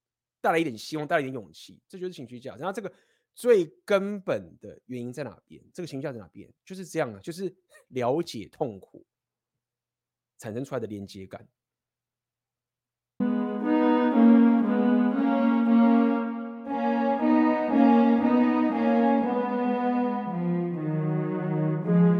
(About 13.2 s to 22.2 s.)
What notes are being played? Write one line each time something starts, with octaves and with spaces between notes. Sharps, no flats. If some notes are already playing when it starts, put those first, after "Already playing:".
Already playing: G#3 B3
B3 D#4
A#3 C#4
G#3 B3
A#3 C#4
A#3 C#4
A#3 C#4
B3 D#4
A#3 C#4
B3 D#4
A#3 C#4
G#3 B3
F3
D#3 F#3
F3 G#3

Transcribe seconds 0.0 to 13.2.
带来一点希望，带来一点勇气，这就是情绪价值。然后这个最根本的原因在哪边？这个情绪价在哪边？就是这样啊，就是了解痛苦。产生出来的连接感，